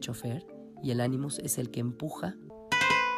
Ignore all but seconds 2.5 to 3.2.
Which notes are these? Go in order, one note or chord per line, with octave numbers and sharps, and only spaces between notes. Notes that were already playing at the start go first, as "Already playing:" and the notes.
Already playing: A3
B4
C5
B4